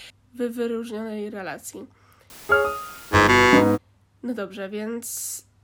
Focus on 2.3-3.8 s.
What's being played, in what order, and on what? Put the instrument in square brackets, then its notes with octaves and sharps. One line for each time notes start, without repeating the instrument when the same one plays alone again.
[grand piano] G#4 C#5 F6
D#6
[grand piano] G1 [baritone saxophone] G#2
[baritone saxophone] B2
[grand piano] G#2 B3 D#4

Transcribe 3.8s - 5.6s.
No dobrze, więc